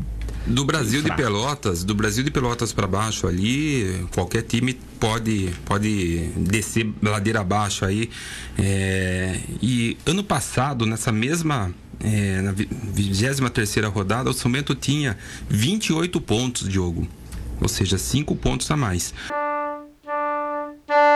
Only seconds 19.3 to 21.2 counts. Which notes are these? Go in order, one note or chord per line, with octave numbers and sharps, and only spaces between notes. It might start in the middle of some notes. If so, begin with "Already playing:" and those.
Already playing: D4
D4
D4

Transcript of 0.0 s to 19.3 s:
Do Brasil de. Pelotas, do Brasil de Pelotas para baixo ali, qualquer time pode pode descer ladeira abaixo aí. É, e ano passado, nessa mesma é, na 23 terceira rodada, o São Bento tinha 28 pontos, Diogo. Ou seja, cinco pontos a mais.